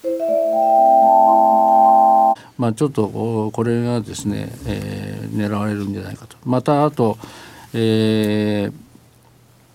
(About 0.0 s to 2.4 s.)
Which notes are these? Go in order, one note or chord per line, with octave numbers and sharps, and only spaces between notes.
E4 C5
E5
A3 D5
A3 G5
E5
G5
C4
G5
A3 A5
E4 C6
A3
G5
A3
C6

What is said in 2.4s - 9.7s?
まあ、ちょっとこれがですね、えー狙われるんじゃないかと。またあと、えー